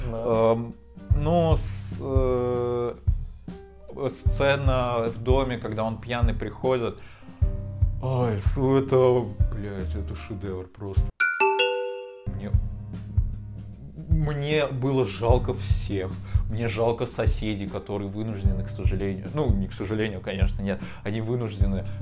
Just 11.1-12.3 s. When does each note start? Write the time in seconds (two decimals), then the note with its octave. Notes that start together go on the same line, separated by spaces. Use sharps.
11.20 F6 F#6 D7
11.40 G4 A5 E7
11.59 B4 E7 F7